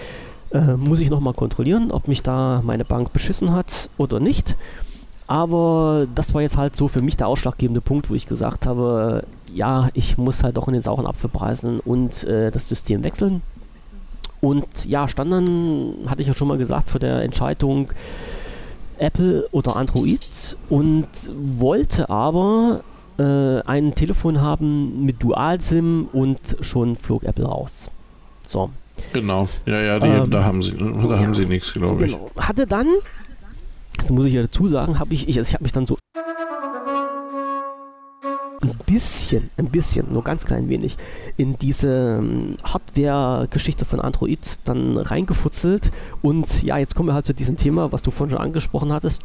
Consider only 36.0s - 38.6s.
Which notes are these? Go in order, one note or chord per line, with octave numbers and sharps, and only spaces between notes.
E4
E4
E4
D4
C#4
B3
C#4
C#4
C#4